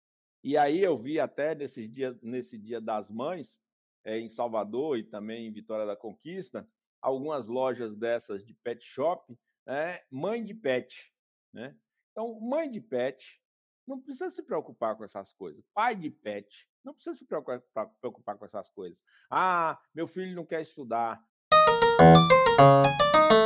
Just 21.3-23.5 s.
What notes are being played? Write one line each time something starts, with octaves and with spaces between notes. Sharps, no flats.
D#5
A#4
A#4
E2
D6
C5
A#4
C#3
G#5
D5
D#4
A3